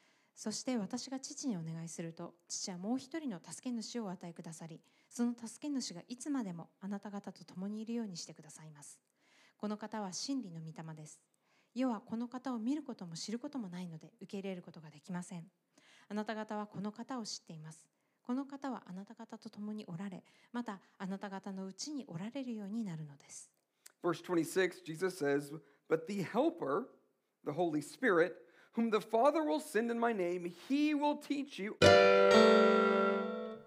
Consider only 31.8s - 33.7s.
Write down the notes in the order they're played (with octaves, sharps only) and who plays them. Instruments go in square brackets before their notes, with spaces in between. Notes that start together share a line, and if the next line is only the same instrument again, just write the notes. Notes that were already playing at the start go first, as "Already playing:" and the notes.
[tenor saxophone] G3 [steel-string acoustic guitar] B4 D5 F5
[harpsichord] A3 A#4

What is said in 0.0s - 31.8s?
そして私が父にお願いすると父はもう一人の助け主をお与えくださりその助け主がいつまでもあなた方と共にいるようにしてくださいます。この方は真理の御霊です。世はこの方を見ることも知ることもないので受け入れることができません。あなた方はこの方を知っています。この方はあなた方と共におられまたあなた方のうちにおられるようになるのです Verse 26, Jesus says, But the Helper, the Holy Spirit, whom the Father will send in my name, he will teach you